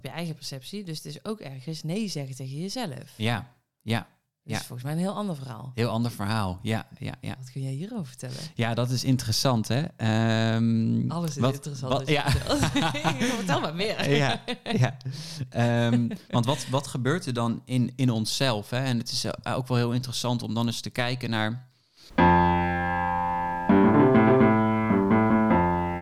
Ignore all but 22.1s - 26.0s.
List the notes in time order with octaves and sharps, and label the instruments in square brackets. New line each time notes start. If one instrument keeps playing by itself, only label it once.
[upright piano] F2
G2
A2
D3
C3
A2
C3
A2
G2
A2
A2
F2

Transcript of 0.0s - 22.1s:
je eigen perceptie. Dus het is ook ergens nee zeggen tegen jezelf. ja, ja. Dat is Ja. volgens mij een heel ander verhaal. Heel ander verhaal. Ja, ja, ja. Wat kun jij hierover vertellen? Ja, dat is interessant, hè? Ehm, Alles is wat- interessant. wat- ja. Vertel maar meer. ja, ja. Ehm, want wat, wat gebeurt er dan in, in onszelf? Hè? En het is eh, ook wel heel interessant om dan eens te kijken naar